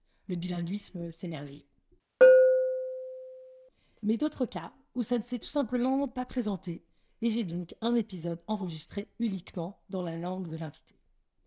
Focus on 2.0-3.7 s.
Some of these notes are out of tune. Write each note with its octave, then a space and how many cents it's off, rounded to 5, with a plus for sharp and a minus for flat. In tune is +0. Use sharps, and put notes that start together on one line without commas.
C5 -25